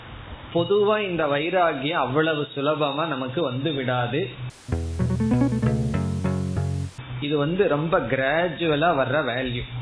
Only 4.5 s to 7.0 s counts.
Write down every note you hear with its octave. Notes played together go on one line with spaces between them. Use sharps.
E2 B2
E2 B2 F#3
F#3
A3
C#2 B2 B3
C#4
A3
C#2 B2 A3
F#2 C#3
F#2 C#3 F#3
F#2 C#3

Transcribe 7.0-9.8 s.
இது வந்து ரொம்ப கிராஜுவலா வர்ற வேல்யூ